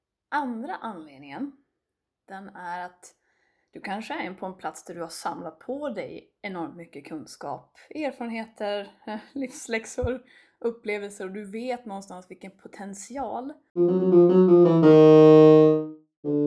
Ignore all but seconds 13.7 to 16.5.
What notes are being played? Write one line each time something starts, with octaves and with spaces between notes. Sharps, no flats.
F3
F#3
F#3
F3
F#3
F3
E3
D#3
D3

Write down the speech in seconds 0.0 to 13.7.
andra anledningen, den är att du kanske är på en plats där du har samlat på dig enormt mycket kunskap, erfarenheter, livsläxor, upplevelser och du vet någonstans vilken potential